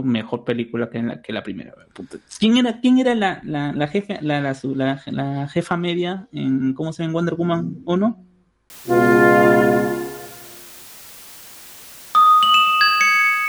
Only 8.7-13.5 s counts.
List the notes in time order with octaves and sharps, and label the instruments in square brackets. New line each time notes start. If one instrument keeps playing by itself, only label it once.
[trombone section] C#2 B2 [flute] F4
[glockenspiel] D#6
F#7
E7
G#6
C#7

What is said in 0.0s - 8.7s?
mejor película que la, que la primera. ¿Quién era, quién era la, la, la jefe, la, la, su- la, la jefa media en, ¿cómo se llama? en Wonder Woman 1?